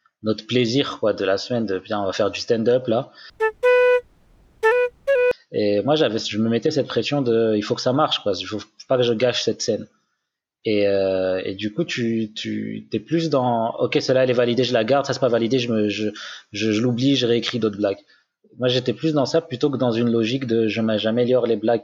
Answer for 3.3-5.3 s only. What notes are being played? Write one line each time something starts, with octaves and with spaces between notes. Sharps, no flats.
A4
B4
A4
B4
C#5
B4